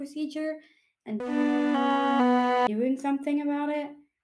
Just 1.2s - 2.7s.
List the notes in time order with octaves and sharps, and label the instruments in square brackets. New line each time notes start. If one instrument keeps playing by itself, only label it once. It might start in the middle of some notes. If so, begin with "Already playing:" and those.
Already playing: [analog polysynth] B3
[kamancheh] D4
C#4
B3